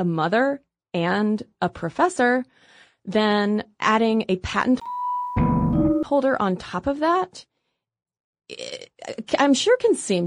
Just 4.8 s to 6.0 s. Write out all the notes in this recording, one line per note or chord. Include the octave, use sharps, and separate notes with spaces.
A#5 B5
D#1 C#2 E3 A#3 B3
D#4 E4 D5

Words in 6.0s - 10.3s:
holder on top of that I'm sure can seem